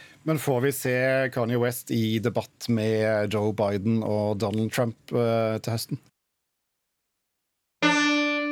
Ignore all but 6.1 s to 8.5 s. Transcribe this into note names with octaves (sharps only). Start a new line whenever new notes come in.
D4